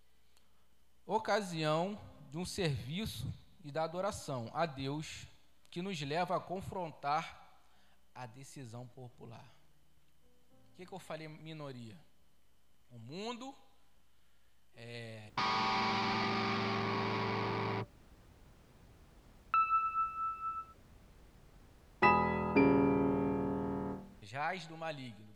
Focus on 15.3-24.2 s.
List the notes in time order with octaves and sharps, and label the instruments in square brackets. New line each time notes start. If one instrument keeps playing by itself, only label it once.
[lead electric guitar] A2 G3
[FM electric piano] E6
[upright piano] E1 G#5 B5 D#6 B6 E7
D#1 C#3 D7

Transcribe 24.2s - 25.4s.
jaz do maligno,